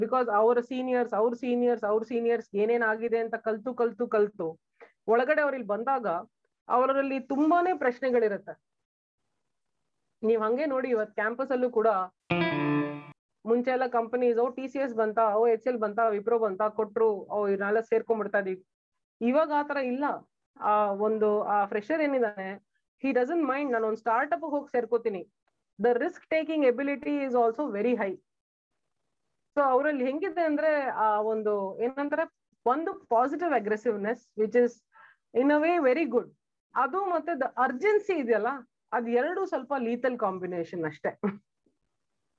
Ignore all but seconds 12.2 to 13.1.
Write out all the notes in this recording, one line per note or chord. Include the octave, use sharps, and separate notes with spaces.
F3
E4
D3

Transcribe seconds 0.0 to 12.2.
ಬಿಕಾಸ್ ಅವರ ಸೀನಿಯರ್ಸ್ ಅವ್ರ ಸೀನಿಯರ್ಸ್ ಅವ್ರ ಸೀನಿಯರ್ಸ್ ಏನೇನಾಗಿದೆ ಅಂತ ಕಲ್ತು ಕಲ್ತು ಕಲ್ತು ಒಳಗಡೆ ಅವ್ರಿಲ್ಲಿ ಬಂದಾಗ ಅವರಲ್ಲಿ ತುಂಬಾನೇ ಪ್ರಶ್ನೆಗಳಿರುತ್ತೆ. ನೀವ್ ಹಂಗೆ ನೋಡಿ ಇವತ್ ಕ್ಯಾಂಪಸ್ ಅಲ್ಲೂ ಕೂಡ